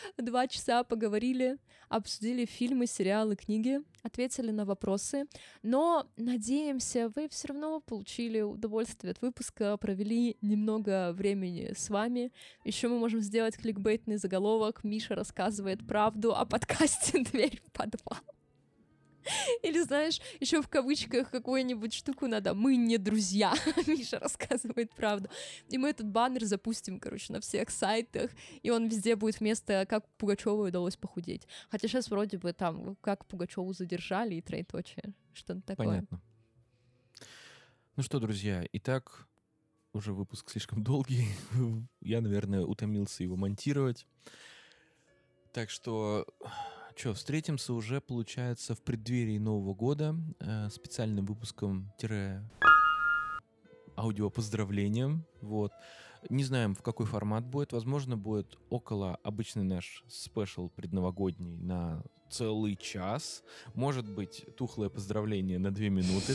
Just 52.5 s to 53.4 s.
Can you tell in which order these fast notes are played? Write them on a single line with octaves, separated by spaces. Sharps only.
G#6 D#6 F6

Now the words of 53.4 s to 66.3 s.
аудио поздравлением. Вот. Не знаем, в какой формат будет. Возможно, будет около обычный наш special предновогодний на целый час. Может быть, тухлое поздравление на две минуты.